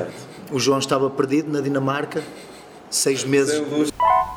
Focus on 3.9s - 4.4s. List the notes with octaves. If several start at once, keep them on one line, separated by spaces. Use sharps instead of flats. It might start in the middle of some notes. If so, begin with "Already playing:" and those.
E5 F#5 A5 B5 C6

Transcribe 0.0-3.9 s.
Certo. O João estava perdido na Dinamarca, seis meses Sem luz.